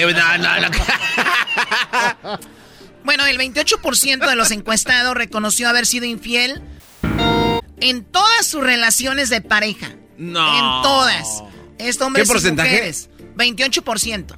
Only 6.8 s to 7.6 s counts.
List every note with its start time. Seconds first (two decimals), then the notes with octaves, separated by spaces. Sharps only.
7.03 A1 G2 D#3
7.17 B2 A#4 F5